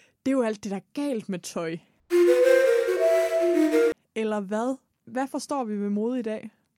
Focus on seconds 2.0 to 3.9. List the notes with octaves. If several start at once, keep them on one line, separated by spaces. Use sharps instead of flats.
F4
B4
C5
A#4
F#4
E5
F4
D#4
A#4